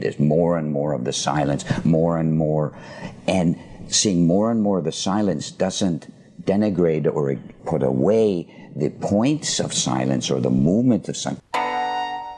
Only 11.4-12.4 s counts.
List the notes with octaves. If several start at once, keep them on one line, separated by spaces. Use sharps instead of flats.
D3 B3 F#5 A#5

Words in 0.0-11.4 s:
there's more and more of the silence, more and more. And seeing more and more of the silence doesn't denigrate or put away the points of silence or the movement of silence.